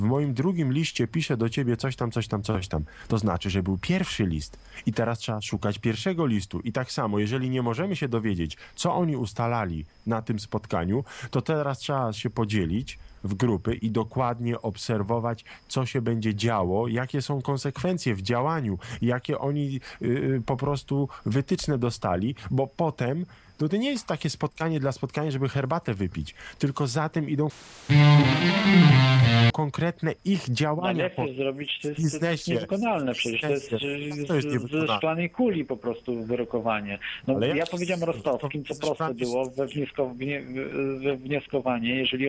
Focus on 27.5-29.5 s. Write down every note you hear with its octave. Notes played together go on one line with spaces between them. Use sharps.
D3
C3
D#3
F3
G3
A3
G3
F3
D3
C3
A#2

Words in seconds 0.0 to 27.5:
moim drugim liście piszę do ciebie coś tam, coś tam, coś tam, to znaczy, że był pierwszy list i teraz trzeba szukać pierwszego listu. I tak samo, jeżeli nie możemy się dowiedzieć, co oni ustalali na tym spotkaniu, to teraz trzeba się podzielić w grupy i dokładnie obserwować, co się będzie działo, jakie są konsekwencje w działaniu, jakie oni y, po prostu wytyczne dostali, bo potem no to nie jest takie spotkanie dla spotkania, żeby herbatę wypić, tylko za tym idą